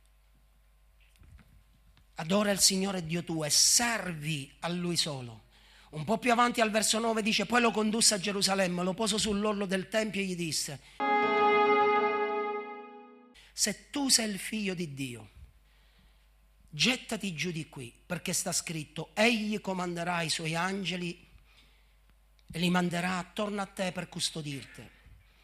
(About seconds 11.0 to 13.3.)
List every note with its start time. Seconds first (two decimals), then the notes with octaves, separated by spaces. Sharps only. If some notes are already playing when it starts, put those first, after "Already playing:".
Already playing: G#3 B3 C#4 G#4
11.22 A3
11.37 B3
11.52 B3
11.66 C#4
11.81 B3
11.96 A3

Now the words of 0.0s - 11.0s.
Adora il Signore Dio tuo e servi a Lui solo. Un po' più avanti al verso 9 dice, poi lo condusse a Gerusalemme, lo posò sull'orlo del Tempio e gli disse,